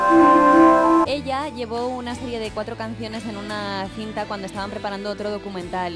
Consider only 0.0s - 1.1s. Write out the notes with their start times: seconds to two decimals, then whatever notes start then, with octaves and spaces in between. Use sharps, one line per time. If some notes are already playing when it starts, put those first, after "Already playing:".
Already playing: G3 C4 F4 C5
0.09 E4
0.21 D4
0.51 E4
0.82 A3 D4 F4 A4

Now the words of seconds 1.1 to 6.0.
Ella llevó una serie de cuatro canciones en una cinta cuando estaban preparando otro documental